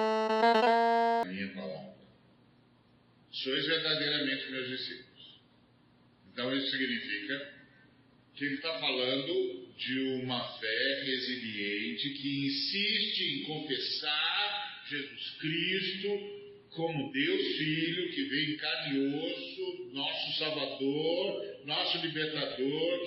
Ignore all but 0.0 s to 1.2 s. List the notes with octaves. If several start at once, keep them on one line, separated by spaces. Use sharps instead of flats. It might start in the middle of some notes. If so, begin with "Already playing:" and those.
Already playing: A3
A3
A#3
A3
B3
A#3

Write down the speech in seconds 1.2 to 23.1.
minha palavra, sois verdadeiramente meus discípulos. Então isso significa que ele está falando de uma fé resiliente que insiste em confessar Jesus Cristo como Deus Filho que veio em carne e osso, nosso Salvador, nosso Libertador,